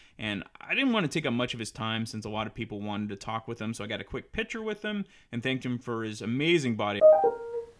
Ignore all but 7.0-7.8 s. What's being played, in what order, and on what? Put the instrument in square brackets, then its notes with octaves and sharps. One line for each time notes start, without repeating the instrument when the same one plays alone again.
[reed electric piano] D#5
G5
A#4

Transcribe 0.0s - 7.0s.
And I didn't want to take up much of his time since a lot of people wanted to talk with him. So I got a quick picture with him and thanked him for his amazing body